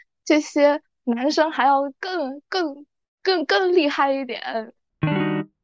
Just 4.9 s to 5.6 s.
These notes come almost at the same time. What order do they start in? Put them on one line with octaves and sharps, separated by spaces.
D#3 D4 G3 F#4 D#4